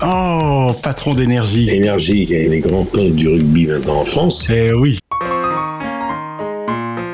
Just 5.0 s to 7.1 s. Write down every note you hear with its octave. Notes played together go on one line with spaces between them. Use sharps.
C#6
F3 C4
C#6
D#6
D#3
C#6
A#3 C#4
A#5
D#3 C6
G#3 D#4
A#2 C6
F3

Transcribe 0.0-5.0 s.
Oh, patron d'énergie. Énergie, qui est les grands ponts du rugby maintenant en France. Eh oui.